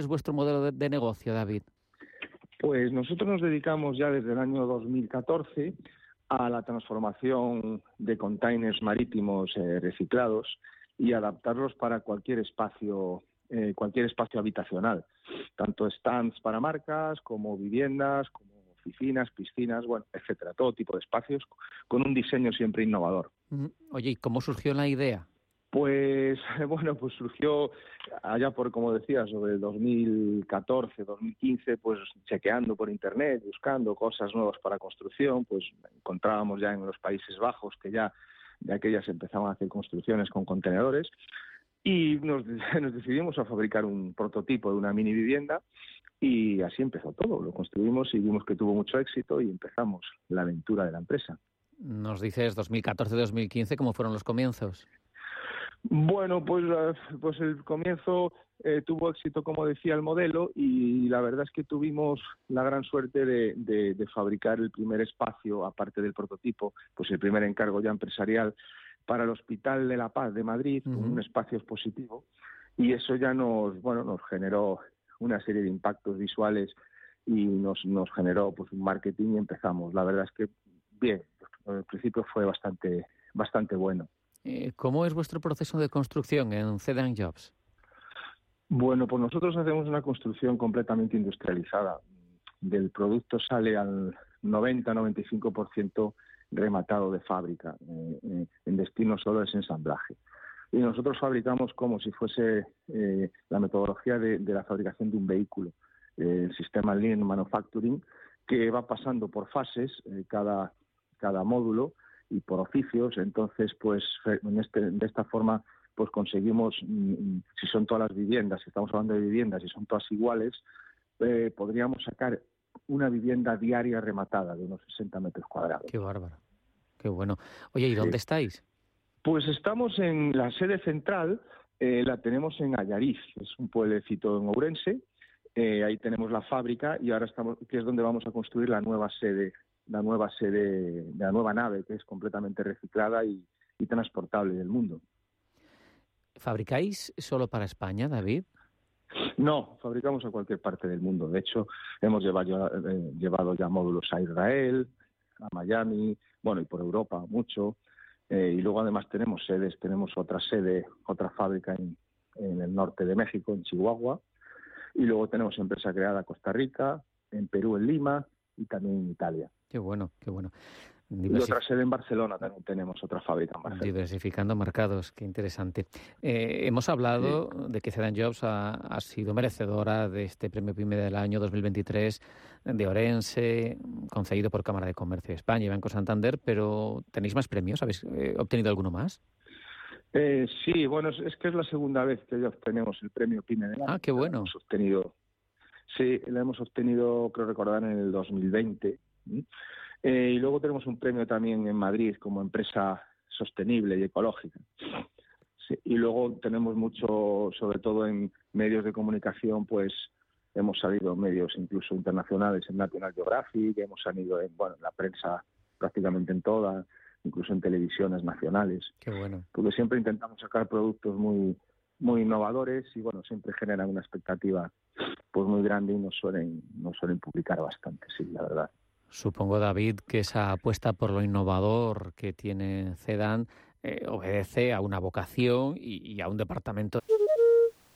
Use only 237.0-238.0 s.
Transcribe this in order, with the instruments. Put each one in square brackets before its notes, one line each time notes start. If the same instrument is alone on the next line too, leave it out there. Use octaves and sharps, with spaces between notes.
[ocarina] A4
G#4
D#5
A#4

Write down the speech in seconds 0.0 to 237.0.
es vuestro modelo de, de, negocio, David. Pues nosotros nos dedicamos ya desde el año 2014 a la transformación de containers marítimos eh, reciclados y adaptarlos para cualquier espacio, eh, cualquier espacio habitacional, tanto stands para marcas como viviendas, como oficinas, piscinas, bueno, etcétera, todo tipo de espacios con un diseño siempre innovador. Oye, ¿y cómo surgió la idea? Pues bueno, pues surgió allá por, como decía, sobre el 2014, 2015, pues chequeando por internet, buscando cosas nuevas para construcción, pues encontrábamos ya en los Países Bajos que ya de aquellas empezaban a hacer construcciones con contenedores y nos, nos decidimos a fabricar un prototipo de una mini vivienda y así empezó todo. Lo construimos y vimos que tuvo mucho éxito y empezamos la aventura de la empresa. Nos dices 2014-2015, ¿cómo fueron los comienzos? Bueno, pues, pues el comienzo eh, tuvo éxito, como decía el modelo, y la verdad es que tuvimos la gran suerte de, de, de, fabricar el primer espacio, aparte del prototipo, pues el primer encargo ya empresarial para el Hospital de la Paz de Madrid, uh -huh. un espacio expositivo, y eso ya nos, bueno, nos generó una serie de impactos visuales y nos, nos generó pues un marketing y empezamos. La verdad es que bien, al principio fue bastante, bastante bueno. Eh, ¿Cómo es vuestro proceso de construcción en Zedan Jobs? Bueno, pues nosotros hacemos una construcción completamente industrializada. Del producto sale al 90-95% rematado de fábrica. Eh, eh, en destino solo es ensamblaje. Y nosotros fabricamos como si fuese eh, la metodología de, de, la fabricación de un vehículo, eh, el sistema Lean Manufacturing, que va pasando por fases eh, cada, cada módulo y por oficios. Entonces, pues en este, de esta forma, pues conseguimos, mm, si son todas las viviendas, si estamos hablando de viviendas y son todas iguales, eh, podríamos sacar una vivienda diaria rematada de unos 60 metros cuadrados. Qué bárbaro. Qué bueno. Oye, ¿y dónde sí. estáis? Pues estamos en la sede central, eh, la tenemos en Ayariz, es un pueblecito en Ourense, eh, ahí tenemos la fábrica y ahora estamos, que es donde vamos a construir la nueva sede, la nueva sede, la nueva nave, que es completamente reciclada y, y transportable del mundo. ¿Fabricáis solo para España, David? No, fabricamos a cualquier parte del mundo. De hecho, hemos llevado, eh, llevado ya módulos a Israel, a Miami, bueno, y por Europa mucho. Eh, y luego además tenemos sedes, tenemos otra sede, otra fábrica en, en, el norte de México, en Chihuahua, y luego tenemos empresa creada en Costa Rica, en Perú, en Lima y también en Italia. Qué bueno, qué bueno. Y otra sede en Barcelona también tenemos otra fábrica en Barcelona. Diversificando mercados, qué interesante. Eh, hemos hablado sí. de que Zedan Jobs ha, ha, sido merecedora de este premio PYME del año 2023 de Orense, concedido por Cámara de Comercio de España y Banco Santander, pero ¿tenéis más premios? ¿Habéis eh, obtenido alguno más? Eh, sí, bueno, es, es, que es la segunda vez que ya obtenemos el premio PYME del año. Ah, qué bueno. Hemos obtenido, sí, lo hemos obtenido, creo recordar, en el 2020. ¿sí? Eh, y luego tenemos un premio también en Madrid como empresa sostenible y ecológica. Sí, y luego tenemos mucho, sobre todo en medios de comunicación, pues hemos salido en medios incluso internacionales, en National Geographic, hemos salido en bueno, en la prensa prácticamente en toda, incluso en televisiones nacionales. Qué bueno. Porque siempre intentamos sacar productos muy muy innovadores y bueno, siempre generan una expectativa pues muy grande y nos suelen, nos suelen publicar bastante, sí, la verdad. Supongo, David, que esa apuesta por lo innovador que tiene CEDAN eh, obedece a una vocación y, a un departamento